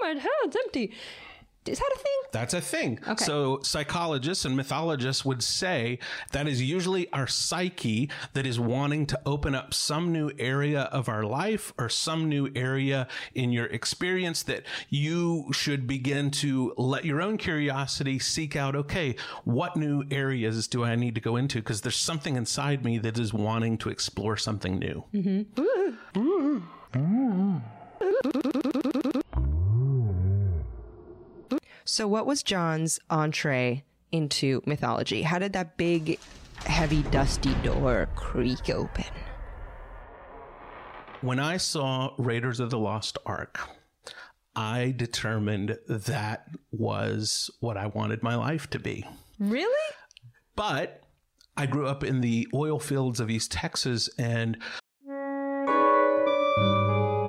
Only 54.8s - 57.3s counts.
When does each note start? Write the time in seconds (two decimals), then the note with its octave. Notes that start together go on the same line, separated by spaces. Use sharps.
55.04 C#4
55.67 D#4 G#4 B4 C#5 D5 C#6
56.27 D4 D6
56.57 G#2 G3 B4
56.88 G#4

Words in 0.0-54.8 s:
I, oh, it's empty. Is that a thing? That's a thing. Okay. So psychologists and mythologists would say that is usually our psyche that is wanting to open up some new area of our life or some new area in your experience that you should begin to let your own curiosity seek out, okay, what new areas do I need to go into? Because there's something inside me that is wanting to explore something new. Mm-hmm. Mm-hmm. Mm-hmm. So, what was John's entree into mythology? How did that big, heavy, dusty door creak open? When I saw Raiders of the Lost Ark, I determined that was what I wanted my life to be. Really? But I grew up in the oil fields of East Texas, and